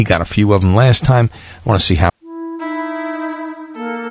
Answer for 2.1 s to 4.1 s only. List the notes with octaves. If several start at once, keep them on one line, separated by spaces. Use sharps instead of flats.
E4
D#4 E4
A#3 A4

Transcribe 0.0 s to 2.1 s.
got a few of them last time. I want to see how